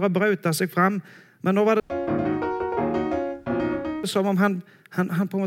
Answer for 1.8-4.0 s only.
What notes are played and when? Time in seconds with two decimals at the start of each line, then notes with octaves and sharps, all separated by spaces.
1.90 C#4 F4
2.07 A#1 G#2 D#3 C#4 F4
2.19 F4
2.25 D#4 F#4
2.42 F#4 A#4
2.60 F#4 A#4
2.72 A#4
2.77 D#2 D#3 F#3 F4 G#4
2.94 D#4 F#4
3.11 C#4 F4
3.46 B1 A#2 F3 C#4
3.60 D#4
3.72 C#4
3.85 D#4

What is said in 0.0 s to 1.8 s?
og brauta seg fram, men nå var